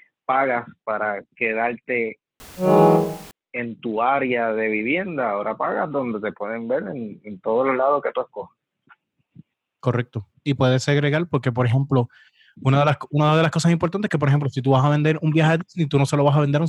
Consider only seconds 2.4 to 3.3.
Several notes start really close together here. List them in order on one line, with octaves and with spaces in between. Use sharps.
F#3 D#3 G#3 E3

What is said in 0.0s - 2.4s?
pagas para quedarte